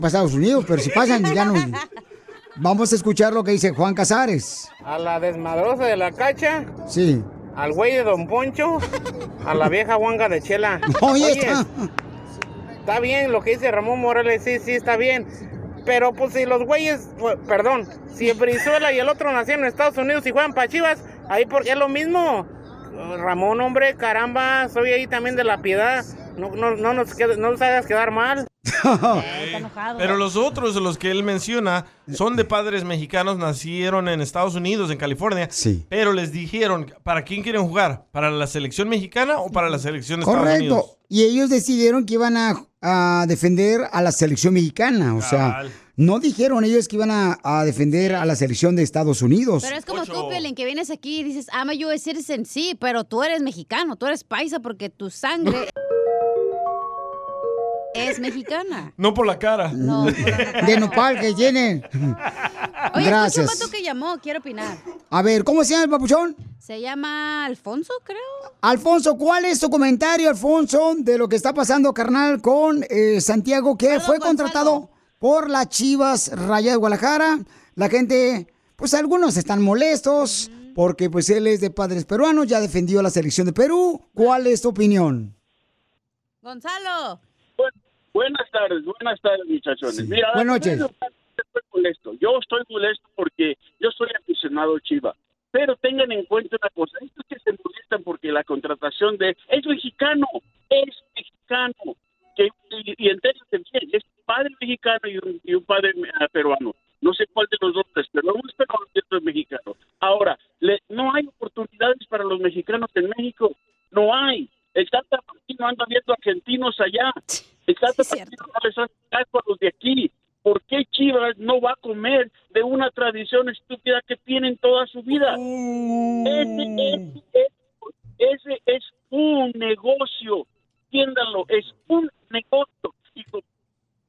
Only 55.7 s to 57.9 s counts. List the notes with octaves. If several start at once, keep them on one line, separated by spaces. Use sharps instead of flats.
C#5
A#4
F5
A#4
G4
F5
C#6
C#6
C#5
C#6
C#5
A#4
F5
C#5